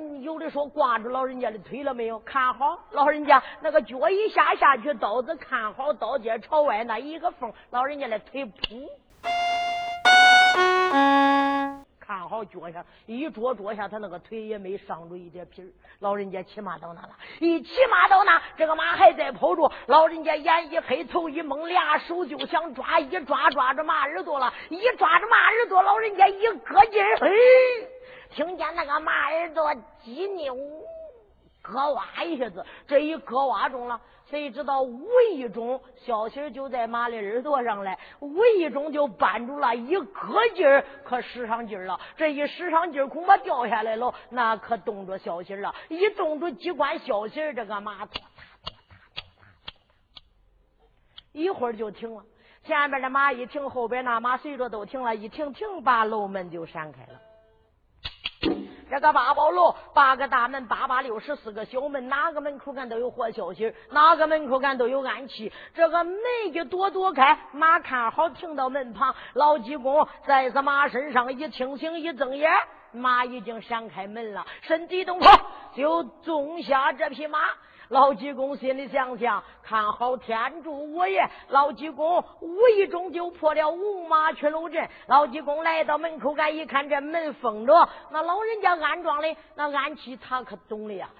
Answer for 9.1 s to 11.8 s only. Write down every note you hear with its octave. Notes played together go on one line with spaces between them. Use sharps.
F5
F#5
F#4
C#4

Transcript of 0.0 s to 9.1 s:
有的说挂住老人家的腿了没有？看好老人家那个脚一下下去，刀子看好刀尖朝外那一个缝，老人家的腿噗。